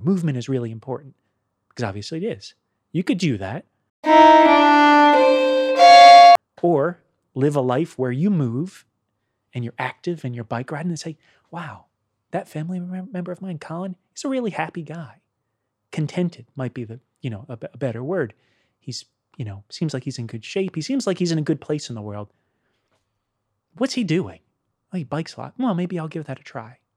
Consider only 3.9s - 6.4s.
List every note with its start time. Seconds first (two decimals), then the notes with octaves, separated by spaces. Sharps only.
4.05 D#4 E4
4.48 D4
5.15 C5
5.77 C#5 F5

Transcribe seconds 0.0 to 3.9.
Movement is really important because obviously it is. You could do that.